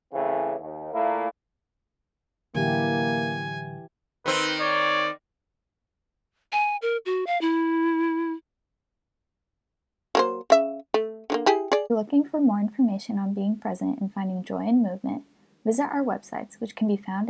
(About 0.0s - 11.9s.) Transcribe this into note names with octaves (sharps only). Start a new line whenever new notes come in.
A2 C#3 E3 C4
D#2
A#2 A3 A#3 E4
A2 D3 E3 F#3 A#3 E4 G4 G#5
D#3 C4 B4
C#5 D5
G#5
A#4
F#4
F5
E4
F#3 A#3 C5
C#3 E5
A3
D3 F#3 A#3
E4 G4 G#4
G#4 D5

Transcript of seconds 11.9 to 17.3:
you're looking for more information on being present and finding joy in movement, visit our websites, which can be found